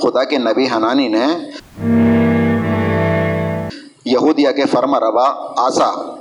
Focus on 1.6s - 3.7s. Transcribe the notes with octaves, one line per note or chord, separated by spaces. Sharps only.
G2 E3 A#3
G2 E3 A3